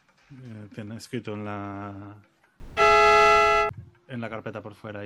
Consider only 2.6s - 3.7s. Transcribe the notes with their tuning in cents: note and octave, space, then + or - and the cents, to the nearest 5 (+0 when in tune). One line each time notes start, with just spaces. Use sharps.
G#4 +20 E5 +25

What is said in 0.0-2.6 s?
Eh, tiene escrito en la,